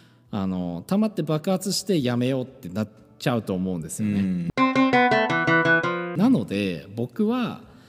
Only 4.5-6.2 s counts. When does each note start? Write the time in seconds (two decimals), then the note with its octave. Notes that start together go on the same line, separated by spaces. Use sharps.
4.57 C4
4.75 C4
4.93 B3
5.11 A3
5.30 E3
5.47 E3
5.65 E3
5.83 F3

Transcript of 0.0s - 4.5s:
あの溜まって爆発してやめようってなっちゃうと思うんですよね、うん。